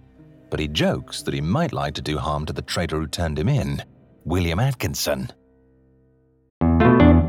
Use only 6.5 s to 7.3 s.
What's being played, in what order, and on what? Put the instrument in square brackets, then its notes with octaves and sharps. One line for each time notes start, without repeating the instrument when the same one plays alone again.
[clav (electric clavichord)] E2
A3 F4
B2
E2 D4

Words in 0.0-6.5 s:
but he jokes that he might like to do harm to the traitor who turned him in, William Atkinson.